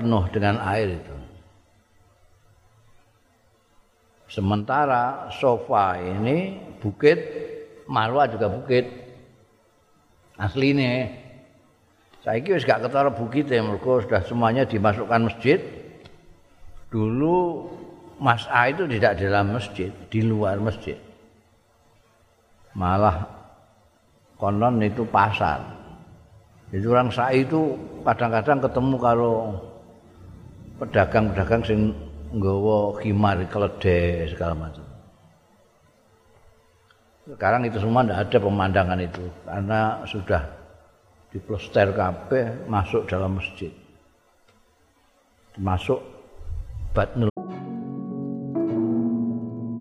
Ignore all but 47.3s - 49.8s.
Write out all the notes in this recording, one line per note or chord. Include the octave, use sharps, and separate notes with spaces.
F#3 F#4
C#3
A#3
C#3
F#3
C#3
A#3
C#3
G#3 E4
A#2
E4
B3
A#2
G#3
A#2
B3
A#2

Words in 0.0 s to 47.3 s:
penuh dengan air itu. Sementara sofa ini bukit marwah juga bukit. Aslinya. Saya kira gak ketara bukit ya mereka sudah semuanya dimasukkan masjid. Dulu Mas A itu tidak dalam masjid di luar masjid. Malah konon itu pasar. Itu orang sai itu kadang-kadang ketemu kalau pedagang-pedagang sing nggawa khimar keledai segala macam. Sekarang itu semua tidak ada pemandangan itu karena sudah diplester kabeh masuk dalam masjid. Masuk Batnul